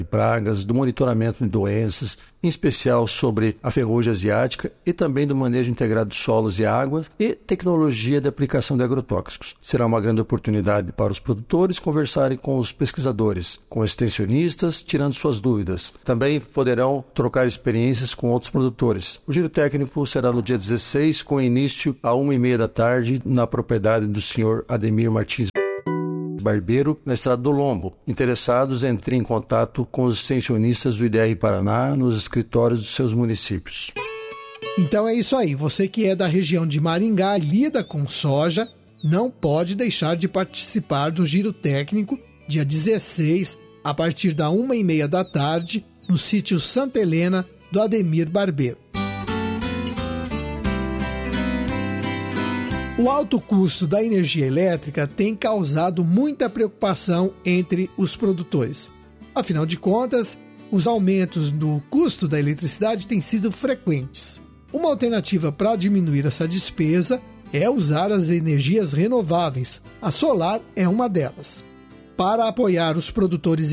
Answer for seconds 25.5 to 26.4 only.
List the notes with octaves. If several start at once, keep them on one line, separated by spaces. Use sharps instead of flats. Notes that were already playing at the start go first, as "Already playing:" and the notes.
G4 B4 D5 B6
E3 D4 F#4 B4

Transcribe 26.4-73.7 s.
Barbeiro, na estrada do Lombo. Interessados, entrem em contato com os extensionistas do IDR Paraná nos escritórios dos seus municípios. Então é isso aí. Você que é da região de Maringá, lida com soja, não pode deixar de participar do giro técnico dia 16, a partir da uma e meia da tarde, no sítio Santa Helena do Ademir Barbeiro. O alto custo da energia elétrica tem causado muita preocupação entre os produtores. Afinal de contas, os aumentos do custo da eletricidade têm sido frequentes. Uma alternativa para diminuir essa despesa é usar as energias renováveis. A solar é uma delas. Para apoiar os produtores